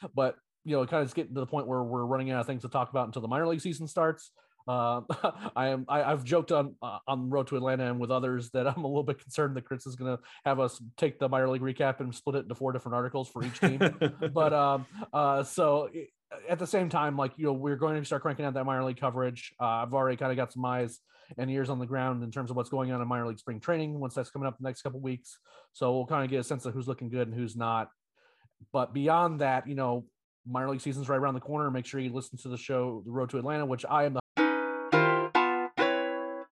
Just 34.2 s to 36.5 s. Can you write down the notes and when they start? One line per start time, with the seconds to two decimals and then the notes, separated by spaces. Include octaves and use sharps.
34.37 C#4 D#4 B4
34.92 D#3 E4 F4 G4 A#4 C5
35.35 B3 F4 A5
35.77 C4 E4 F#4 A4 B4 C#5